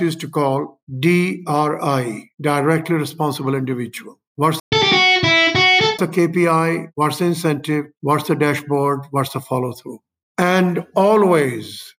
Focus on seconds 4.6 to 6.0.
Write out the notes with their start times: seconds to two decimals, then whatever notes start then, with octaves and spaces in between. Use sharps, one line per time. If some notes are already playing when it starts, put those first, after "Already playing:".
4.73 A4
4.83 G4
4.92 F#4
5.24 E4
5.55 F#4
5.81 A4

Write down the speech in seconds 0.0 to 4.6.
used to call DRI, directly responsible individual. What's